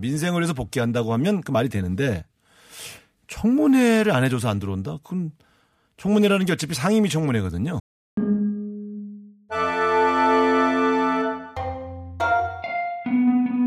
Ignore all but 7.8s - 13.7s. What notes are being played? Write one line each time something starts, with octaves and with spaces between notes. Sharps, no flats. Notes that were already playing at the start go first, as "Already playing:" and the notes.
G#3
F2 A4 E5 A5 D6 F#6
F2 C4
F#4 A#4 F5
F5
B3
B3
B3